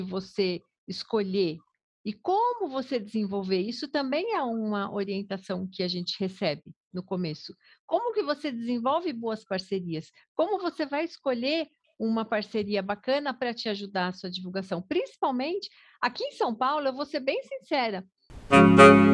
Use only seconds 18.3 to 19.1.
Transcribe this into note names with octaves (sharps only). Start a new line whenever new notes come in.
G#2 C#3 F3 G#3 C#4 F#4
C#3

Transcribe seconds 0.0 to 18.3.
você escolher e como você desenvolver isso também é uma orientação que a gente recebe no começo. Como que você desenvolve boas parcerias? Como você vai escolher uma parceria bacana para te ajudar a sua divulgação? Principalmente aqui em São Paulo, eu vou ser bem sincera,